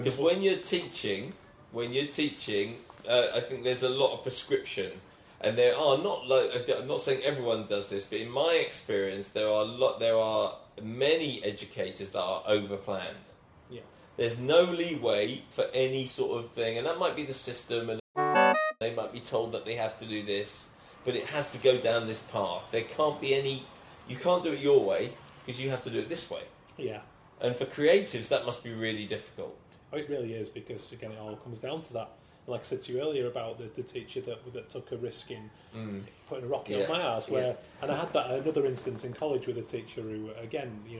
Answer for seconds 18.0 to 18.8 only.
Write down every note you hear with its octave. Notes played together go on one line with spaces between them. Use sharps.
D3 F#4
G3 B3 C#5 A5 F#6
D#5 D#6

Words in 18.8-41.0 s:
they might be told that they have to do this, but it has to go down this path. There can't be any. You can't do it your way because you have to do it this way. Yeah. And for creatives, that must be really difficult. Oh, it really is because again, it all comes down to that. Like I said to you earlier about the, the teacher that that took a risk in Mm. putting a rocket Yeah. on my ass. Where and I had that another instance in college with a teacher who again, you